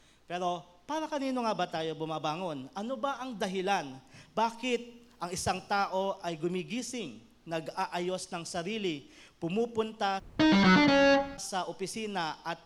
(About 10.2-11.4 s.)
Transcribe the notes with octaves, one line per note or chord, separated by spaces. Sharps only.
D#4
G3
F#3
D4
C#4